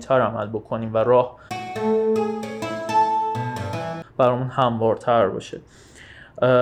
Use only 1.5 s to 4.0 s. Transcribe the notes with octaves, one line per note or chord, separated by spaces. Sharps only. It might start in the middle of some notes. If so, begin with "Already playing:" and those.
F#4
A3
G#4
C#4
E4
A4
B2
G2
E3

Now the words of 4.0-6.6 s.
برامون هموارتر باشه.